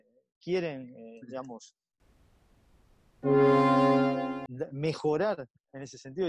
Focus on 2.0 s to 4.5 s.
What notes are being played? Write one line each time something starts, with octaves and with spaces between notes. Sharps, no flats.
C#3 C4 F4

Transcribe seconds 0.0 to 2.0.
quieren, digamos,